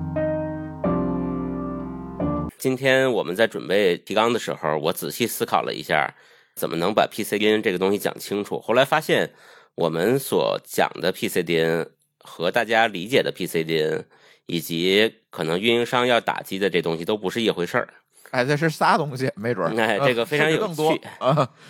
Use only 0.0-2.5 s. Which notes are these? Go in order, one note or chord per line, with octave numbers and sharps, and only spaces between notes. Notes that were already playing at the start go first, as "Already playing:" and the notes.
Already playing: F2 D#3
D#4 D#5
C2 C3 F3 D4 D5
D#2 D3 F3 D4 D5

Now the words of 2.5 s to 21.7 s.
今天我们在准备提纲的时候，我仔细思考了一下，怎么能把 PCDN 这个东西讲清楚。后来发现，我们所讲的 PCDN 和大家理解的 PCDN，以及可能运营商要打击的这东西都不是一回事儿。哎，这是仨东西，没准儿。哎，这个非常有趣啊。